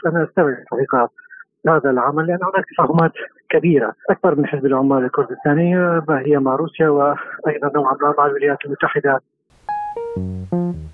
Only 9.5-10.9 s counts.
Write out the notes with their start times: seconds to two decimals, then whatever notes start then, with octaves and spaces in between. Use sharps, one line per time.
9.69 G#5
9.97 A#4
10.16 F#2
10.52 F3
10.74 D#2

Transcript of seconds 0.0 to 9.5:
أنا أستبعد حقيقه هذا العمل لأن هناك تفاهمات كبيرة. أكبر من حزب العمال الكردستانيه هي مع روسيا وأيضا نوعا ما مع الولايات المتحدة